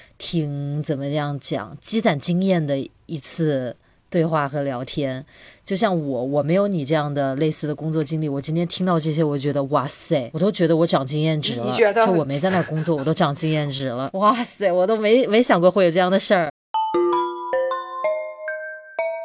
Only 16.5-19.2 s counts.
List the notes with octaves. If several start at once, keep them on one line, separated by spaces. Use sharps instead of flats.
A5
F4
B5
C5
C6
D#5
G6
E5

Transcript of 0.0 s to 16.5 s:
挺怎么样讲积攒经验的一次对话和聊天。就像我，我没有你这样的类似的工作经历，我今天听到这些，我觉得哇塞，我都觉得我长经验值了。你觉得就我没在那工作，我都长经验值了。哇塞，我都没没想过会有这样的事儿。